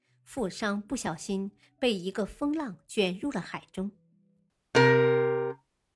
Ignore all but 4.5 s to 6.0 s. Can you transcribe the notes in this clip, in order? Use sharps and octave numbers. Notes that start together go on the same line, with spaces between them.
C3 A#4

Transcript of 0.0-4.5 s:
富商不小心被一个风浪卷入了海中。